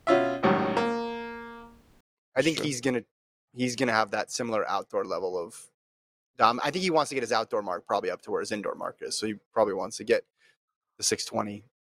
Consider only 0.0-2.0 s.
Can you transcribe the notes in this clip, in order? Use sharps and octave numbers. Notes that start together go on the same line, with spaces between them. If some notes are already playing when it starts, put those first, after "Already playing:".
B2 C#4 F4 E5
G#1 C#2 F#2 A2 D#3 G3
A#3